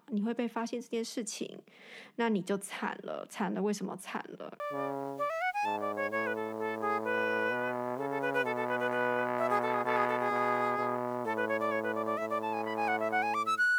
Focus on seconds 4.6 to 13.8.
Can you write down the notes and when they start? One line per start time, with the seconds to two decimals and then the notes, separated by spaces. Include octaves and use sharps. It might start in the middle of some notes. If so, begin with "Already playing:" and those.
Already playing: D5
4.72 C#3
5.18 D5
5.30 E5
5.41 F#5
5.54 G#5
5.65 G#2 A5
5.81 D5
5.96 C#5
6.11 A2 C#5
6.27 B4
6.36 A4
6.58 A4
6.81 G#4
7.05 B4
7.52 B2
7.98 C#3 A4
8.10 A4
8.22 B4
8.33 B4
8.44 B2 A4
8.56 A4
8.68 B4
8.79 B4
8.91 B4
9.38 E5
9.50 G#4
9.62 A4
9.73 G#4
9.84 B2 A4
9.96 G#4
10.08 A4
10.20 G#4
10.31 B2
10.78 B2
11.25 A2 A4
11.37 B4
11.48 C#5
11.60 D5
11.71 C#5
11.83 B4
11.95 D5
12.06 D5
12.17 A2 E5
12.30 D5
12.42 A5
12.53 G#5
12.65 B5
12.76 G#5
12.88 F#5
13.00 E5
13.12 F#5
13.23 G#5
13.34 D6
13.46 E6
13.58 F#6